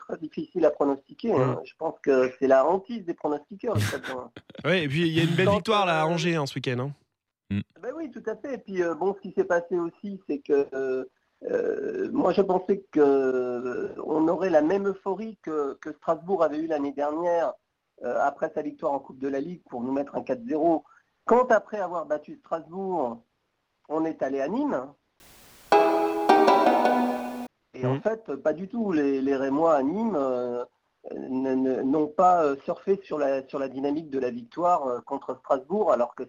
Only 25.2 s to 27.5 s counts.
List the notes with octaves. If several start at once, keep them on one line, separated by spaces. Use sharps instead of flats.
E4 G#4
D#4 G4
C#4 E4
B3 D#4
B3